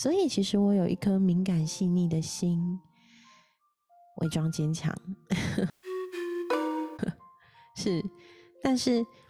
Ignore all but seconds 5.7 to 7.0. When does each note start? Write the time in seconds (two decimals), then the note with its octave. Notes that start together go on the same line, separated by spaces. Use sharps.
5.85 F#4
6.12 F4
6.50 D#4 B4 D5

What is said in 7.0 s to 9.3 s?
是。但是，